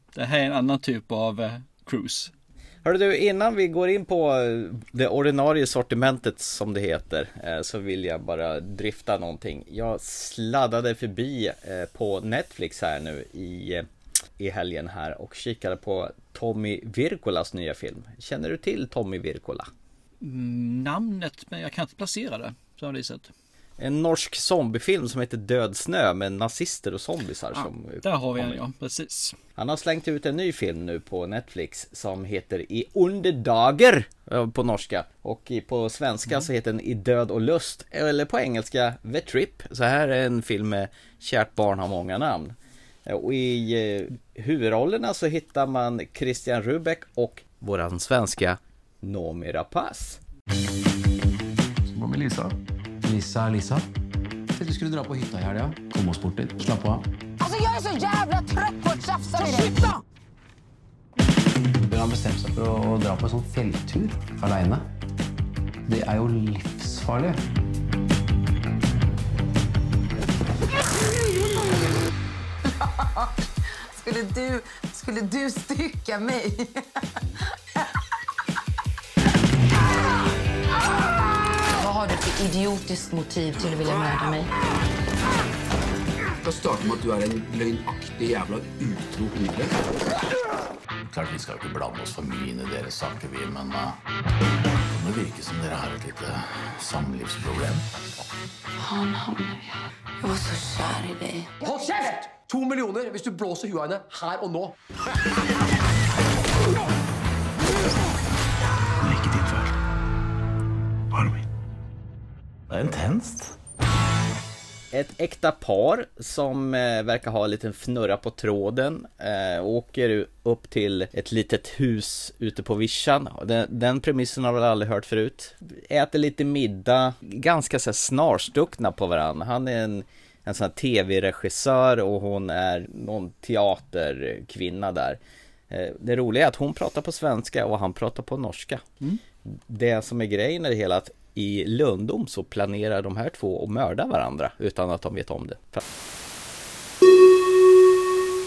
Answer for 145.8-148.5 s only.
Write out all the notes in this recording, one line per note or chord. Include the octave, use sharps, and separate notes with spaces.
F#4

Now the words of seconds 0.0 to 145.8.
Det här är en annan typ av eh, cruise. Hörru du, innan vi går in på eh, det ordinarie sortimentet som det heter eh, så vill jag bara drifta någonting. Jag sladdade förbi eh, på Netflix här nu i, i helgen här och kikade på Tommy Virkolas nya film. Känner du till Tommy Virkola? Mm, Namnet, men jag kan inte placera det på det viset. En norsk zombiefilm som heter Död snö med nazister och zombisar Ja, som där har vi en ja, precis. Han har slängt ut en ny film nu på Netflix som heter I underdager eh, på norska och på svenska så heter den I död och lust eller på engelska The Trip. Så här är en film med Kärt barn har många namn. Eh, Och i eh, huvudrollerna så hittar man Christian Rubeck och våran svenska Noomi Rapace. Hva med Lisa? Lisa, Lisa. Tenkte du skulle dra på hytta i helga. Kom oss bort litt. Slapp av. Alltså jag är så jävla trött på att tjafsa med dig. Hun har bestemt seg for å, å dra på en sånn fjelltur aleine. Det er jo livsfarlig. Skulle du, skulle du stycka mig? har du för idiotiskt motiv till att vilja mörda mig? Det starter med at du er en løgnaktig jævla utro hore. Klart Vi skal jo ikke blande oss for mye inn i deres saker, vi, men uh, det må virke som dere har et lite samlivsproblem. Han hamnar i här. Jag var så kär i dig. Hold kjeft! To millioner hvis du blåser huet av henne her Det er intenst. Ett äkta par som eh, verkar ha en liten fnurra på tråden eh, åker upp till ett litet hus ute på vischan. Den, den premissen har väl aldrig hört förut. Äter lite middag, ganska så här snarstuckna på varandra. Han är en, en sån här tv-regissör och hon är någon teaterkvinna där. Eh, Det roliga är att hon pratar på svenska och han pratar på norska. Det som är grejen i det hela att i Lundom så planerar de här två att mörda varandra utan att de vet om det. För